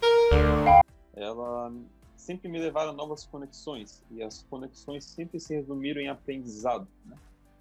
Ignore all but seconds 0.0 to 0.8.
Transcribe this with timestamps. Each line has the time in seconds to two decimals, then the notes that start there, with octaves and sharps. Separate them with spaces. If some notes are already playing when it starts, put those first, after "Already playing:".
0.03 A#4
0.31 D2 D3
0.66 F5 G5 B5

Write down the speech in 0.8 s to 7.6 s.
ela sempre me levaram a novas conexões e as conexões sempre se resumiram em aprendizado, né?